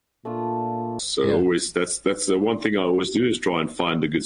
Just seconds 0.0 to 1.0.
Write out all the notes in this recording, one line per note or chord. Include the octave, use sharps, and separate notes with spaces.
A#2 A3 D4 F4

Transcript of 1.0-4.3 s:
So Yeah. always, that's that's the one thing I always do is try and find the good